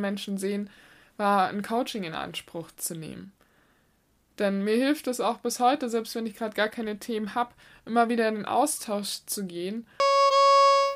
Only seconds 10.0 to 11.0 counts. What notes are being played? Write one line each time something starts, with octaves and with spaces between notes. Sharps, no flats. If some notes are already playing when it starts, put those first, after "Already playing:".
Already playing: C#5
C#5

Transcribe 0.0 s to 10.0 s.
Menschen sehen, war ein Coaching in Anspruch zu nehmen. Denn mir hilft es auch bis heute, selbst wenn ich gerade gar keine Themen habe, immer wieder in den Austausch zu gehen.